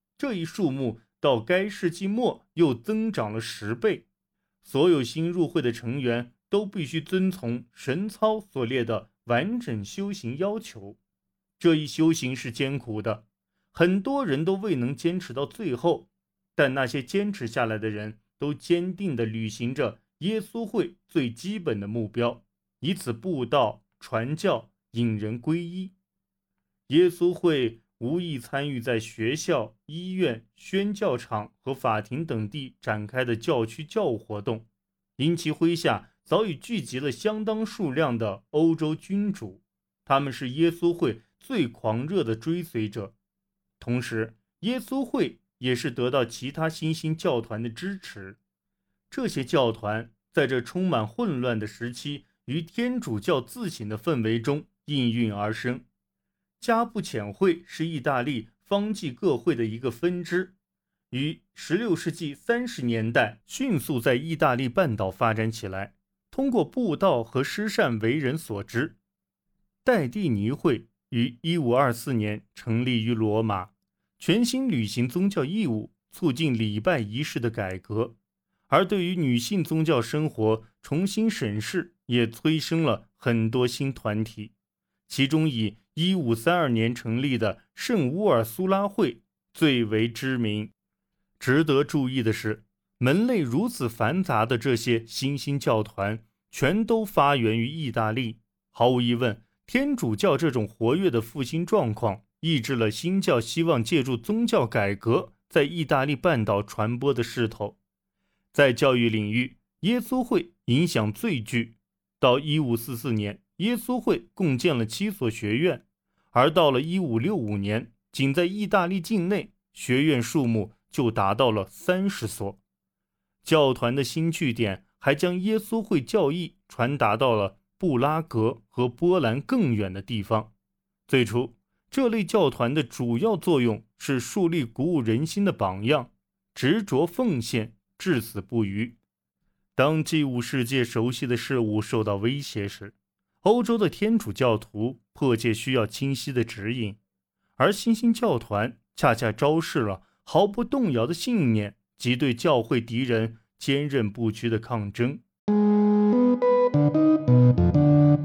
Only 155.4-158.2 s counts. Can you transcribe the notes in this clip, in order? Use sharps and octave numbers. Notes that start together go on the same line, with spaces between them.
G#3
B3
B4
D3
D#4
B2
F2
D3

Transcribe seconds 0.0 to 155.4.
这一数目到该世纪末又增长了十倍。所有新入会的成员都必须遵从神操所列的完整修行要求。这一修行是艰苦的，很多人都未能坚持到最后，但那些坚持下来的人都坚定地履行着耶稣会最基本的目标，以此布道传教。引人皈依，耶稣会无意参与在学校、医院、宣教场和法庭等地展开的教区教务活动，因其麾下早已聚集了相当数量的欧洲君主，他们是耶稣会最狂热的追随者。同时，耶稣会也是得到其他新兴教团的支持。这些教团在这充满混乱的时期。于天主教自省的氛围中应运而生。加布浅会是意大利方济各会的一个分支，于16世纪30年代迅速在意大利半岛发展起来，通过布道和施善为人所知。戴蒂尼会于1524年成立于罗马，全心履行宗教义务，促进礼拜仪式的改革。而对于女性宗教生活重新审视，也催生了很多新团体，其中以1532年成立的圣乌尔苏拉会 最为知名。值得注意的是，门类如此繁杂的这些新兴教团，全都发源于意大利。毫无疑问，天主教这种活跃的复兴状况，抑制了新教希望借助宗教改革在意大利半岛传播的势头。在教育领域，耶稣会影响最巨。到1544年，耶稣会共建了七所学院，而到了1565年，仅在意大利境内，学院数目就达到了三十所。教团的新据点还将耶稣会教义传达到了布拉格和波兰更远的地方。最初，这类教团的主要作用是树立鼓舞人心的榜样，执着奉献。至死不渝。当祭物世界熟悉的事物受到威胁时，欧洲的天主教徒迫切需要清晰的指引，而新兴教团恰恰昭示了毫不动摇的信念及对教会敌人坚韧不屈的抗争。